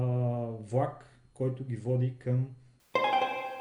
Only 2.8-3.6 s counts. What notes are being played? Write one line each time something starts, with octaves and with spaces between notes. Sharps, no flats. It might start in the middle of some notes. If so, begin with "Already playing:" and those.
C5
G#5
G5
C5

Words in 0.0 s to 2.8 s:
влак, който ги води към